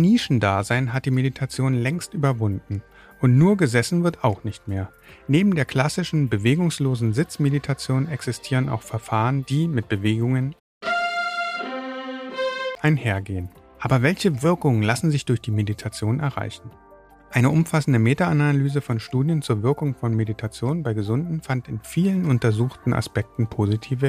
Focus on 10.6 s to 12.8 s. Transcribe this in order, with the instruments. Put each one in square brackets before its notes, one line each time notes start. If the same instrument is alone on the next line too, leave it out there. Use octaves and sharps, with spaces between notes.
[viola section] F5
C4
C5